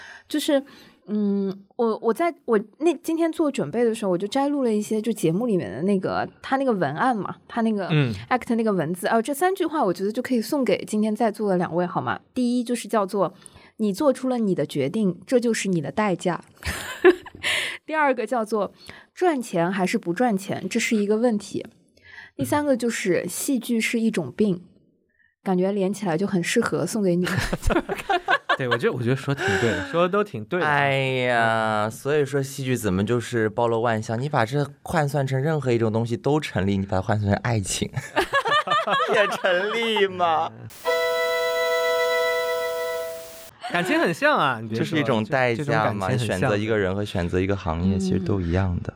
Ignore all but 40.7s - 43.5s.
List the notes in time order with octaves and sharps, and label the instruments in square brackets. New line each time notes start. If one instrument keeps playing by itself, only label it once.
[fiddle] B4 E5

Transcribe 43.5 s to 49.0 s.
感情很像啊，你别这是一种代价嘛？选择一个人和选择一个行业其实都一样的。